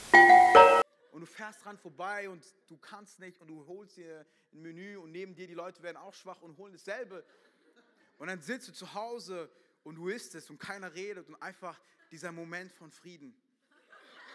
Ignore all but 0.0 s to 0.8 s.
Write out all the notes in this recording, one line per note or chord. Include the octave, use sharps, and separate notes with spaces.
F4 G5
F#5
A#4 C#5 D5 A#5